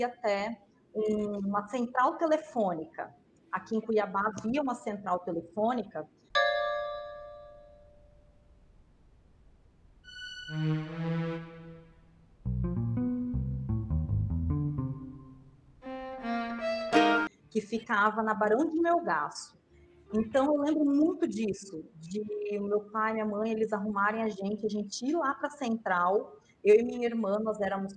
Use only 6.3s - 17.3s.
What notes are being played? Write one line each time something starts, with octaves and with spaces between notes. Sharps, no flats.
C#5 D5 F5 D6 G#6
F#6
D#3
E3
B1
F3
A#2
B3
C2
A2
D#2
G#1
E2
D3
C3
C4
A#3
E5
G#3 A#3 D#4 A#4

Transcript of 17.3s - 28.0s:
que ficava na Barão de Melgaço. Então eu lembro muito disso, de meu pai e minha mãe eles arrumarem a gente, a gente ir lá para a central. Eu e minha irmã nós éramos